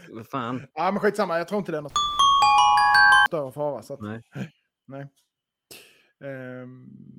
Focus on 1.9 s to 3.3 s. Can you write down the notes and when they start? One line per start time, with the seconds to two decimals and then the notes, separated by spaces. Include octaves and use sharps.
1.96 D6
2.19 C#6
2.42 G#5
2.58 B5
2.77 G#6
2.95 G6
3.12 C6